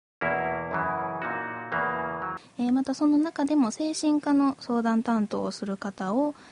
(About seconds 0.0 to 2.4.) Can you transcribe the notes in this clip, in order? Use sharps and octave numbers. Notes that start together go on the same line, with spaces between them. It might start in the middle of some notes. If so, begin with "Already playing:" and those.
E2 B2 A#3 E4
F#2 C#3 E3
A#2 A#3 D#4 F#4
E2 C#3 E3 A#3 C#4
F#3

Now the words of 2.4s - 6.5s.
えー、またその中でも精神科の相談担当をする方を、